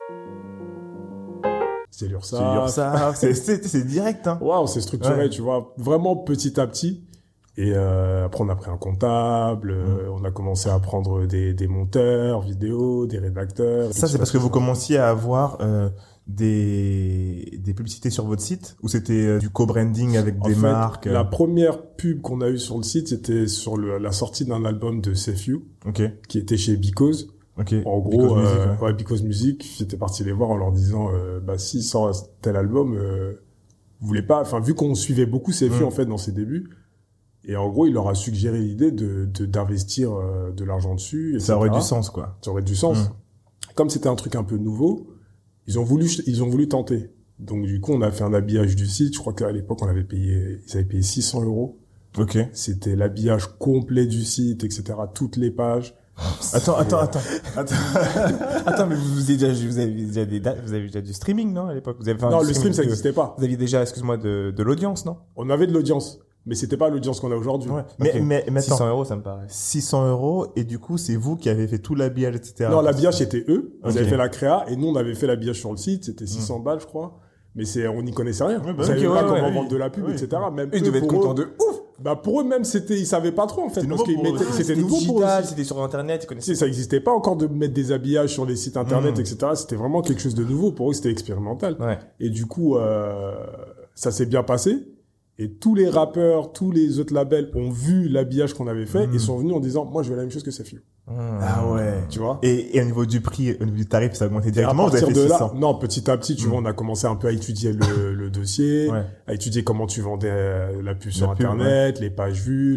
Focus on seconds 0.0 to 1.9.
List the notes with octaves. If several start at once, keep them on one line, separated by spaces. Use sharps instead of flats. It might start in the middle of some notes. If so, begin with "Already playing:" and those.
Already playing: A#4 C#5
F3
G2
G2
F3
F3
G2
G2
F3
C#2 G#4 C5
G4 A#4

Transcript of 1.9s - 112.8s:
C'est C'est l'URSSAF. l'URSSAF. c'est, c'est, c'est direct, hein. Ouais, on s'est structuré, Ouais. tu vois, vraiment petit à petit. Et euh, après, on a pris un comptable, euh, on a commencé à prendre des, des monteurs vidéo, des rédacteurs. Ça, c'est parce que vous commenciez à avoir, euh, des, des publicités sur votre site, ou c'était euh, du co-branding avec En des fait, marques. euh, La première pub qu'on a eue sur le site, c'était sur le, la sortie d'un album de Safe You, Ok. qui était chez Because. Ok. En Because gros, Music, euh, ouais. ouais, Because Music, j'étais parti les voir en leur disant, euh, bah, si sort tel album, euh, vous voulez pas, enfin, vu qu'on suivait beaucoup You, Mm. en fait, dans ses débuts, et en gros, il leur a suggéré l'idée de, de, d'investir de l'argent dessus. Ça aurait du sens, quoi. Ça aurait du sens. Mm. Comme c'était un truc un peu nouveau, ils ont voulu, ils ont voulu tenter. Donc du coup, on a fait un habillage du site. Je crois qu'à l'époque, on avait payé, ils avaient payé 600 euros. Ok. C'était l'habillage complet du site, etc. Toutes les pages. Attends, attends, attends. attends. Attends, mais vous, vous avez déjà, vous avez déjà des dates- vous avez déjà du streaming, non, à l'époque? Vous avez, enfin, non, le stream, ça n'existait pas. Vous aviez déjà, excuse-moi, de, de l'audience, non? On avait de l'audience, mais c'était pas l'audience qu'on a aujourd'hui. Ouais. Mais, mais, mais 600 attends. euros, ça me paraît. 600 euros et du coup c'est vous qui avez fait tout l'habillage etc. Non, l'habillage c'était eux. Ils Ok. avaient fait la créa et nous on avait fait l'habillage sur le site. C'était 600 balles, je crois. Mais c'est, on n'y connaissait rien. Ouais, bah on savait pas ouais, comment ouais, vendre oui. de la pub, Oui. etc. Même ils eux, devaient être contents eux- de ouf! Bah pour eux même c'était, ils savaient pas trop en fait C'était parce nouveau qu'ils pour eux. mettaient, c'était C'était nouveau pour eux. digital, aussi. c'était sur Internet, ils connaissaient. Ça existait pas encore de mettre des habillages sur les sites internet, Mm. etc. C'était vraiment quelque chose de nouveau. Pour eux, c'était expérimental. Ouais. Et du coup, euh, ça s'est bien passé. Et tous les rappeurs, tous les autres labels ont vu l'habillage qu'on avait fait et sont venus en disant, moi, je veux la même chose que Safi. Ah ouais. Tu vois? Et, et au niveau du prix, au niveau du tarif, ça a augmenté à directement. Vous avez partir fait de là, 600. non, petit à petit, tu vois, on a commencé un peu à étudier le, le dossier, Ouais. à étudier comment tu vendais euh, la pub sur La pub, Internet, les pages vues,